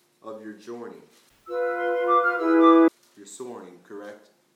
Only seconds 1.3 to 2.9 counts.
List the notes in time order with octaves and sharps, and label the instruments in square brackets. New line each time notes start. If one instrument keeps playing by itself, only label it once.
[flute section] F4 B4 E6
E6
C6
C6
D6
F6
E4 G#4 B4 E6
D6